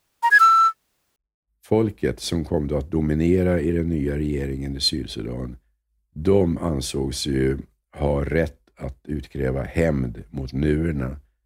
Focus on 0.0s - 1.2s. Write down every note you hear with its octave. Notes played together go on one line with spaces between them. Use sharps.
A#5
G#6
E6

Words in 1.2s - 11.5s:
folket som kom då att dominera i den nya regeringen i Sydsudan, de ansågs ju har rätt att utkräva hämnd mot nuerna